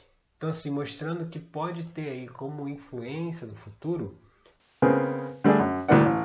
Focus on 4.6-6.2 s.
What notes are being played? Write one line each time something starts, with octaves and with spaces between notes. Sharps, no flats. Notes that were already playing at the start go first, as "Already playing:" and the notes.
C#3 B3 C4 G#4 A#4
D3 G3 A3 D4 G#4
F#2
D2 A2 G3 A#3 D4 F#5
A1